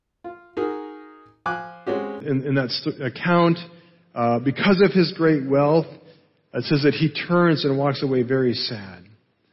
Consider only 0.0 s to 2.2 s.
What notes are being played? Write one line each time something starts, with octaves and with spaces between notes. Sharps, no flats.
F4
D#4 F#4 G#4 A#4
F3 G#5 D6 F#6
G#3 C4 C#4 F#4 G4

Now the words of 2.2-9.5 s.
in, in that account, uh, because of his great wealth, it says that he turns and walks away very sad.